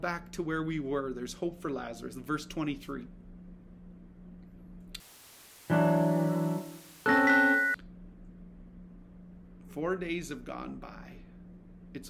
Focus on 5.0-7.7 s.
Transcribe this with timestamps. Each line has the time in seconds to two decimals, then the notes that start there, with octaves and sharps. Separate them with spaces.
5.70 E3 F#3 D4
7.06 C4 C#4 A4 F#6 A#6
7.27 F#6 B6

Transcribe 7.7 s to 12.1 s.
Four days have gone by. It's